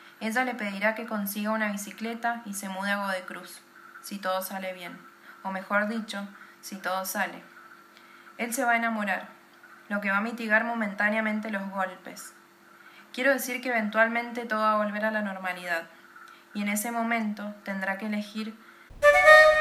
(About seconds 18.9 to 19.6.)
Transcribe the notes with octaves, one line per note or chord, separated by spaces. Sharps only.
D5
F#5
D#5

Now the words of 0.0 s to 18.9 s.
ella le pedirá que consiga una bicicleta y se mude a Godecruz, si todo sale bien, o mejor dicho, si todo sale. Él se va a enamorar, lo que va a mitigar momentáneamente los golpes. Quiero decir que eventualmente todo va a volver a la normalidad, y en ese momento tendrá que elegir,